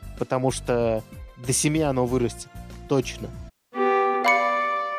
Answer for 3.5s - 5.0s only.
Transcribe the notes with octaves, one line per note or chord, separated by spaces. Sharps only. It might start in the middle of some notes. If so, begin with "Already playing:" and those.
B3 G4
D5 F5 B5 C#7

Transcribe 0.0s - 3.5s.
потому что до семи оно вырастет точно.